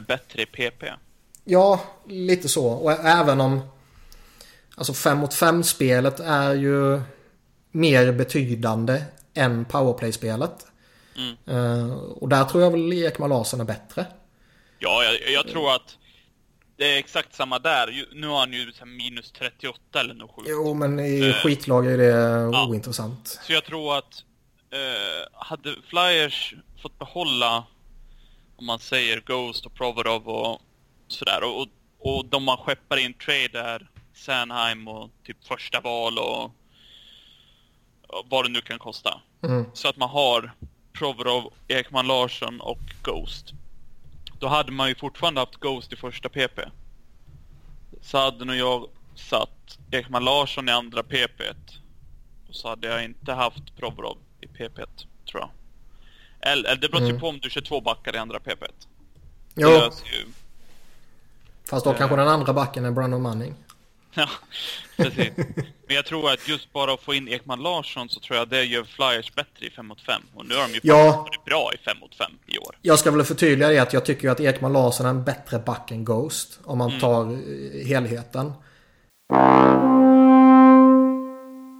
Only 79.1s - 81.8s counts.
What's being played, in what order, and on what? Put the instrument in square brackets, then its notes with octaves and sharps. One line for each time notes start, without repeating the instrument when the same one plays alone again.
[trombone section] C2
C4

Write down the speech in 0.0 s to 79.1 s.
är bättre i PP? Ja, lite så. Och även om... Alltså 5 mot 5 spelet är ju mer betydande än powerplay-spelet. Mm. Eh, och där tror jag väl Ekman Larsson är bättre. Ja, jag, jag tror att det är exakt samma där. Nu har han ju minus 38 eller något sjukt. Jo, men i Eh, skitlag är det ja. ointressant. Så jag tror att eh, hade Flyers fått behålla, om man säger Ghost och Provorov och sådär, och, och de man skeppar in trade är Sanheim och typ första val och vad det nu kan kosta. Mm. Så att man har Provorov, Ekman Larsson och Ghost. Då hade man ju fortfarande haft Ghost i första PP. Så hade nog jag satt Ekman Larsson i andra PP. Och så hade jag inte haft Provorov i PP, tror jag. Eller, eller det beror ju Mm. på om du kör två backar i andra PP. Jo, ju... fast då eh. kanske den andra backen är Brandon Manning. Ja, precis. Men jag tror att just bara att få in Ekman Larsson så tror jag det gör Flyers bättre i 5 mot 5. Och nu har de ju Ja. varit bra i 5 mot 5 i år. Jag ska väl förtydliga det att jag tycker att Ekman Larsson är en bättre back än Ghost. Om man Mm. tar eh, helheten.